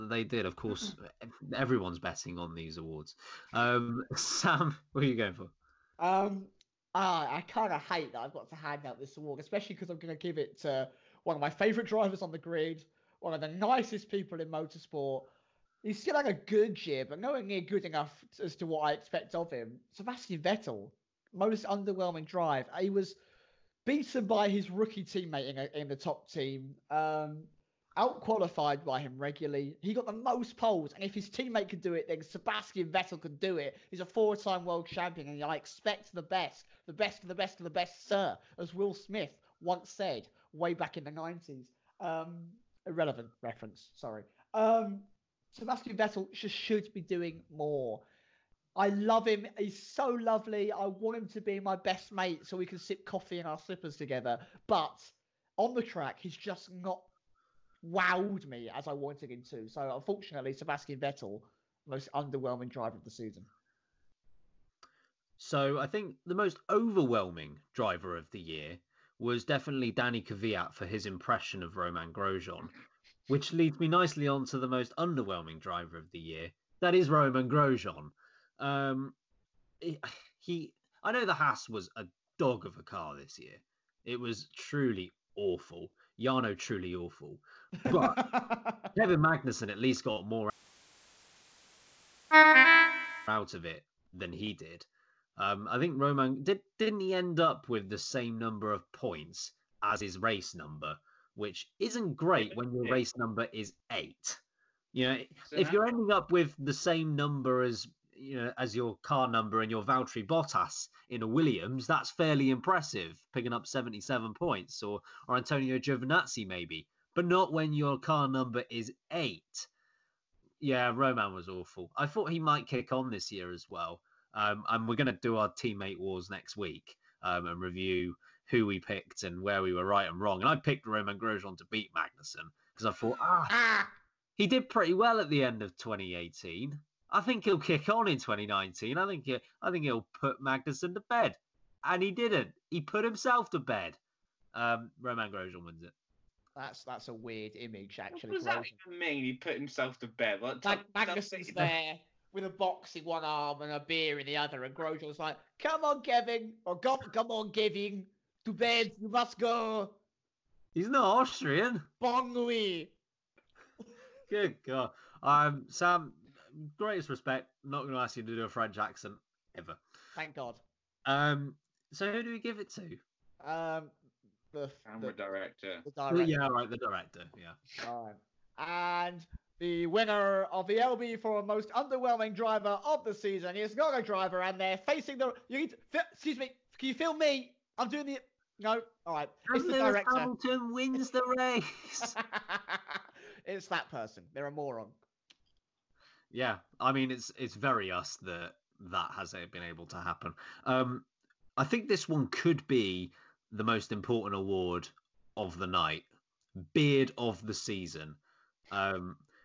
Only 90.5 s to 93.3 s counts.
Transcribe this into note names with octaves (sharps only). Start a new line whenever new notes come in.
D#4
D#4
C4
E4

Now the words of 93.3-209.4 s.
out of it than he did. Um, I think Romain did didn't he end up with the same number of points as his race number, which isn't great when your race number is eight. You know, So if that- you're ending up with the same number as you know as your car number and your Valtteri Bottas in a Williams, that's fairly impressive, picking up 77 points, or or Antonio Giovinazzi maybe, but not when your car number is eight. Yeah, Romain was awful. I thought he might kick on this year as well. Um, and we're going to do our teammate wars next week um, and review who we picked and where we were right and wrong. And I picked Romain Grosjean to beat Magnussen because I thought, ah, ah, he did pretty well at the end of 2018. I think he'll kick on in 2019. I think he, I think he'll put Magnussen to bed, and he didn't. He put himself to bed. Um, Romain Grosjean wins it. that's that's a weird image actually. What actually. does that even mean? He put himself to bed. What Mag- type- Magnussen's there with a box in one arm and a beer in the other, and Grosjean's like, "Come on, Kevin, or come, come on, Kevin, to bed. You must go. He's not Austrian. Bon nuit." Good God. Um, Sam, greatest respect. Not going to ask you to do a French accent ever. Thank God. Um, so who do we give it to? Um, the, Camera the, director. the director. Yeah, right, the director. Yeah. Right. And the winner of the LB for most underwhelming driver of the season is not a driver, and they're facing the. You need to, excuse me. Can you film me? I'm doing the. No. All right. It's the Lewis director. Hamilton wins the race. it's that person. They're a moron. yeah, I mean it's it's very us that that has been able to happen. Um, I think this one could be the most important award of the night, beard of the season. Um,